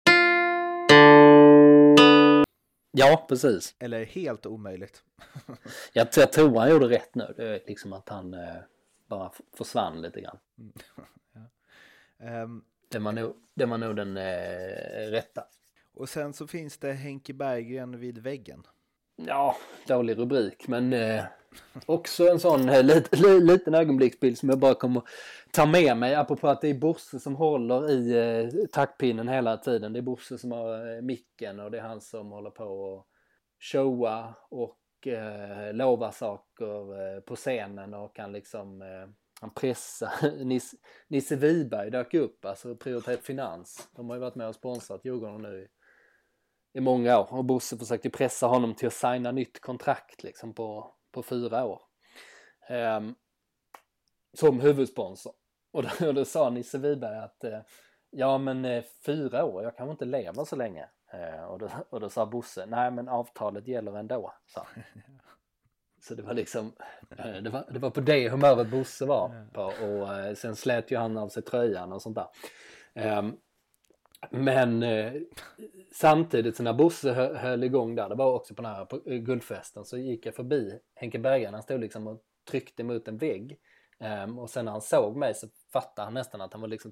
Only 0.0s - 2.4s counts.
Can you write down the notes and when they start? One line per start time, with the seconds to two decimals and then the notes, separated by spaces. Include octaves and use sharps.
0.07 F4
0.89 D3
1.97 B3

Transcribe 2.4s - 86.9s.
Ja, precis. Eller helt omöjligt. jag, jag tror han gjorde rätt nu. Det är liksom att han eh, bara försvann lite grann. Mm. ja. um, det, var nog, det var nog den eh, rätta. Och sen så finns det Henke Berggren vid väggen. Ja, dålig rubrik men eh, också en sån eh, lit, li, liten ögonblicksbild som jag bara kommer ta med mig apropå att det är Bosse som håller i eh, taktpinnen hela tiden. Det är Bosse som har eh, micken och det är han som håller på och showa och eh, lova saker eh, på scenen och kan liksom eh, han pressar. Nisse, Nisse Wiberg dök upp, alltså Prioritet Finans. De har ju varit med och sponsrat Djurgården nu i många år och Bosse försökte pressa honom till att signa nytt kontrakt liksom på, på fyra år. Um, som huvudsponsor. Och då, och då sa Nisse Wiberg att uh, ja men uh, fyra år, jag kanske inte lever så länge. Uh, och, då, och då sa Bosse, nej men avtalet gäller ändå. Så, så det var liksom, det var, det var på det humöret Bosse var på och sen slet ju han av sig tröjan och sånt där. Um, men eh, samtidigt så när Bosse hö, höll igång där, det var också på den här på, eh, guldfesten, så gick jag förbi Henke Bergen, han stod liksom och tryckte mot en vägg. Um, och sen när han såg mig så fattade han nästan att han var liksom